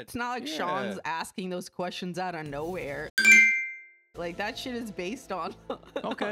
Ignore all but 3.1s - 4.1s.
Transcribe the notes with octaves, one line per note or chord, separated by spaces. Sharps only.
G6
D7
C7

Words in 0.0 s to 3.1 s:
it's not like Yeah. Shaun's asking those questions out of nowhere.